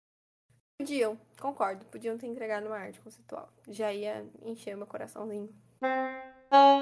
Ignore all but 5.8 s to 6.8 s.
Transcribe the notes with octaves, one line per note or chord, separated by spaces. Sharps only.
C4
C#4